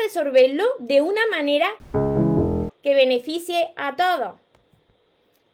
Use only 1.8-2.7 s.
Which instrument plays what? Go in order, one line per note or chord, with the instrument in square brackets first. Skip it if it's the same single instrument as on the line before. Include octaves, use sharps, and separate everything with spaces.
[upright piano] C#2
C#3 E3 G#3
E1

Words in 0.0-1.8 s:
resolverlo de una manera